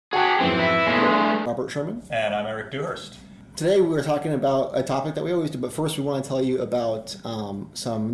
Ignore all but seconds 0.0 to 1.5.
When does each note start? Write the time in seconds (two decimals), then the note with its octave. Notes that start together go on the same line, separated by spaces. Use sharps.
0.13 F#4 G#4 F#5 G5 A5
0.40 F2 G#2 E3 F#3 C4
0.59 E4
0.87 B1 G#3 A3
1.01 D4 G#4 B4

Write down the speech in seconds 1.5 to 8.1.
Robert Sherman. And I'm Eric Dewhurst. Today we're talking about a topic that we always do, but first we want to tell you about um, some